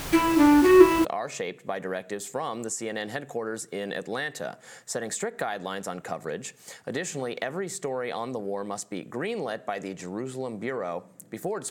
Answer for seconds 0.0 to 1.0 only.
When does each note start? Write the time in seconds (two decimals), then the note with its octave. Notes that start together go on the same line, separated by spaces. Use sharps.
0.13 E4
0.38 D4
0.63 F#4
0.80 E4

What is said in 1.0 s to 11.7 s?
are shaped by directives from the CNN headquarters in Atlanta, setting strict guidelines on coverage. Additionally, every story on the war must be greenlit by the Jerusalem Bureau before it's